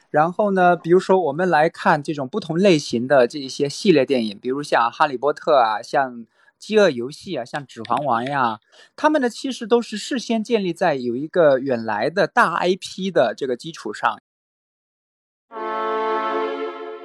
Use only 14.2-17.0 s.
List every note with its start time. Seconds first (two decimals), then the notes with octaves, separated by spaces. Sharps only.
15.54 A3 C#4 F4 A4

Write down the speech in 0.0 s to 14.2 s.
然后呢，比如说我们来看这种不同类型的这一些系列电影，比如像《哈利波特》啊，像《饥饿游戏》啊，像《指环王》呀，他们呢其实都是事先建立在有一个原来的大 IP 的这个基础上。